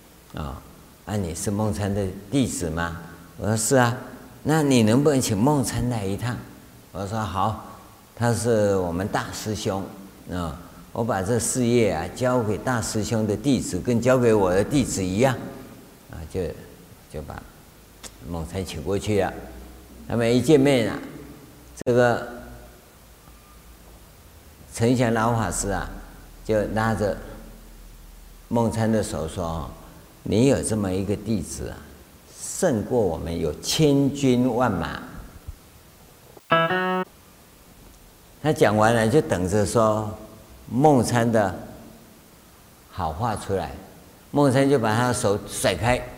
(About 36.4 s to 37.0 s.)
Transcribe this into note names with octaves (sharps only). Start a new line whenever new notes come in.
E3 E4
F#3 F#4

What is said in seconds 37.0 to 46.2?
他讲完了，就等着说。孟参的好话出来，孟参就把他的手甩开，